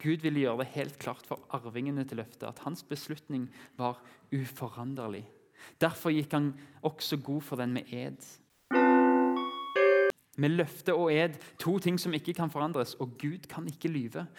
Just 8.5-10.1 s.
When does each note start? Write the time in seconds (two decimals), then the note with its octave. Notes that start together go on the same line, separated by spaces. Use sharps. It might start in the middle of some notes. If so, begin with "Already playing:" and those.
8.71 C4 C#4 F4 B4 A5
9.37 C#6
9.76 G4 C5 C#5 G6 G#6 C7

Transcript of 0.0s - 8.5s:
Gud ville gjøre det helt klart for arvingene til løftet at hans beslutning var uforanderlig. Derfor gikk han også god for den med ed.